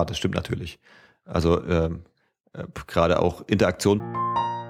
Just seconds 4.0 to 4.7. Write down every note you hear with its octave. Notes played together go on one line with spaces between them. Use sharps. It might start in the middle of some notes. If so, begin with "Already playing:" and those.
Already playing: A#2 F3
C6
A#5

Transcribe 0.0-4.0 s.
das stimmt natürlich. Also ähm, äh, gerade auch Interaktion